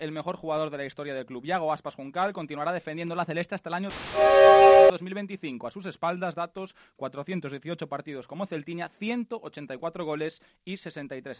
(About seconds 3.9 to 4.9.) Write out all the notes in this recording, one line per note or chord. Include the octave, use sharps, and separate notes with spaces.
G4 C#5 D#5